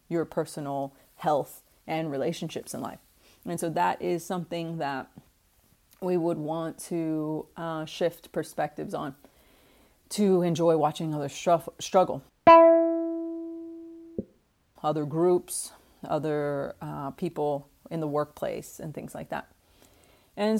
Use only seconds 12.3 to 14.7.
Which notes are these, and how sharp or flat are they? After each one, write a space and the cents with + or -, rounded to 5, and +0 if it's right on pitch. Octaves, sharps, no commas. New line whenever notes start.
E4 +10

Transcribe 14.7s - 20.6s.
other groups, other uh, people in the workplace, and things like that. And